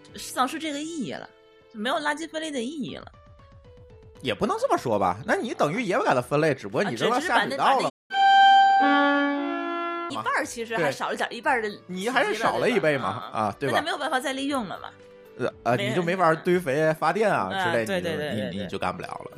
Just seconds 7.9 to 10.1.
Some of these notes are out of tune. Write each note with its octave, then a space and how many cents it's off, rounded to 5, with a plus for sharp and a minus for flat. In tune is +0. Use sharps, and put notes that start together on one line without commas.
G5 +0
C#4 +45
F4 -35